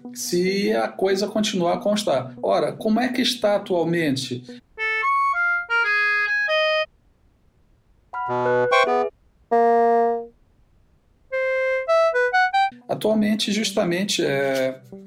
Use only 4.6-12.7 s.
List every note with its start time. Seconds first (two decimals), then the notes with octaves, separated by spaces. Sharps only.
4.79 A4
5.03 C#6
5.34 F5
5.70 A#4
5.84 G#4
6.27 G#5
6.48 D#5
8.13 F#5 B5 F6
8.28 B2
8.46 B4 F#6
8.72 C5 E5 G5 C#6
8.87 B3 G#4 B4
9.52 A#3
11.32 C5
11.88 E5
12.14 B4
12.33 F#5
12.54 G5